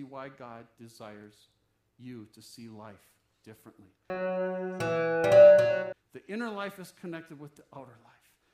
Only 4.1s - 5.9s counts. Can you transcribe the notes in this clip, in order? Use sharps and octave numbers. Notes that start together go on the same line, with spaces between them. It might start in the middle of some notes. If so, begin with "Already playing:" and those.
Already playing: F#3
E3
G3
F#3
F#3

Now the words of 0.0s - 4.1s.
why God desires you to see life differently.